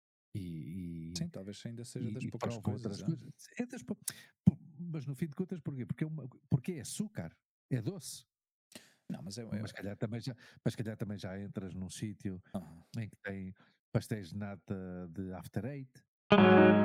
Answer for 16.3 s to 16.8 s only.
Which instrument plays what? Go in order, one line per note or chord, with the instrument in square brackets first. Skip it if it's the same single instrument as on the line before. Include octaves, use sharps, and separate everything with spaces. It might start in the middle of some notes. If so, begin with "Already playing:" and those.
[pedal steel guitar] G#3
[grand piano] G#2 [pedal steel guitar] F#3
[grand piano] D#4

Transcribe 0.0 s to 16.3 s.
E, e, Sim, talvez ainda seja das poucas coisas. É? coisas. É das, mas no fim de contas, porquê? Porque é, uma, porque é açúcar, é doce. Não, mas é. Mas, calhar também já, mas calhar também já entras num sítio uhum. em que tem pastéis de nata de after eight,